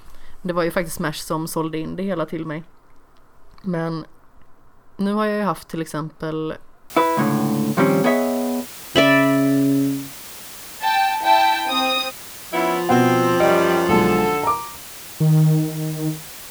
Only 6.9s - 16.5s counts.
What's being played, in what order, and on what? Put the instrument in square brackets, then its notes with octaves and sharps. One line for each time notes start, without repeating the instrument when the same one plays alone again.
[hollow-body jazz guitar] E4 B4
C#2 A2 D3
A#2 D#3 F3 G3 C4 C#4
B3 G#4 C#5 D#5 E5
[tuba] C#3 [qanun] D5 E5 B5
[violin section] G5 A5
E4 G5 A5
C4 D#6
[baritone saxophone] F3 [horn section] B3 C#4 E4
[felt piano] B2 B3 F#5 [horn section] C4
[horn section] F#2 G3 [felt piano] D#5
[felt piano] B1 G#3 [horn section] D3 A4
[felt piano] A#5 D6
[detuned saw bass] D#3